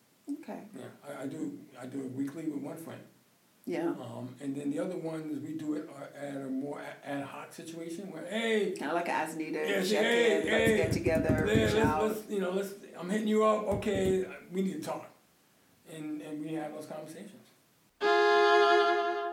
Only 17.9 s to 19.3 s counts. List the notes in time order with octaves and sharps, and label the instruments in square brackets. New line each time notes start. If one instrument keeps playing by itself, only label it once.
[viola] F4 G#4